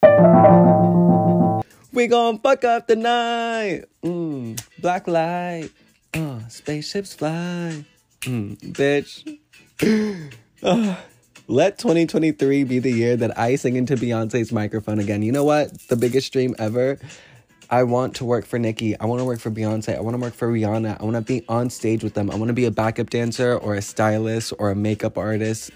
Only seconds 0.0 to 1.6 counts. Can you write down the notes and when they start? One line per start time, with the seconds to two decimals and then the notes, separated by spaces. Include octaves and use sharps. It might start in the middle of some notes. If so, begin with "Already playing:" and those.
0.03 A2 D5
0.18 F3
0.23 E5
0.33 A2
0.43 D5
0.49 F3
0.64 A2 D#5
0.78 F3
0.94 F3
1.09 A2
1.24 F3
1.40 A2